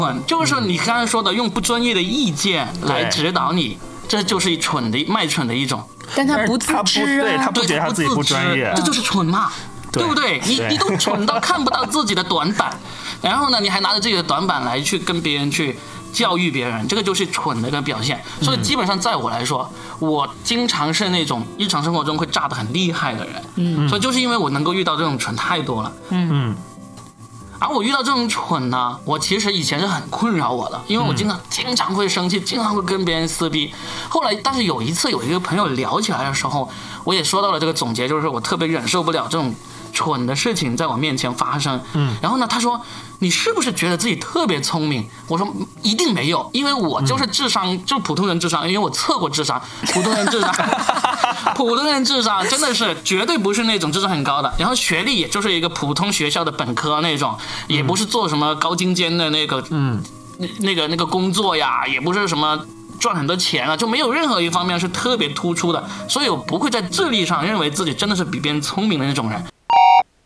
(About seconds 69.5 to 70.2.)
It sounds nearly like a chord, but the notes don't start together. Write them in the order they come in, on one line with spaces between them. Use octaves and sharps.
A#5 G5 F#5